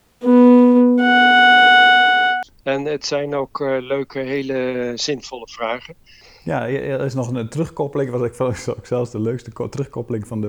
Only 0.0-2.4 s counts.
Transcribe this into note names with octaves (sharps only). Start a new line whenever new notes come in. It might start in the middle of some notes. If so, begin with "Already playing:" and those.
B3
F#5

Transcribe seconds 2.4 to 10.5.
En het zijn ook leuke, hele zinvolle vragen. Ja, er is nog een terugkoppeling, was ik vond zelfs de leukste terugkoppeling van de